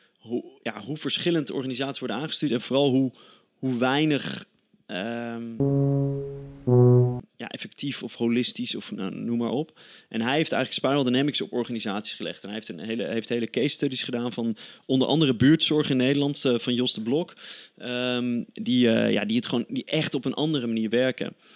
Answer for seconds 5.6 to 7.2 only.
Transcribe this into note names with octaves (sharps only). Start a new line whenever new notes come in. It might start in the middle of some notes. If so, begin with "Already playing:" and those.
Already playing: C#3
B2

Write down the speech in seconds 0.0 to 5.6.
hoe, ja, hoe verschillend organisaties worden aangestuurd en vooral hoe, hoe weinig ehm,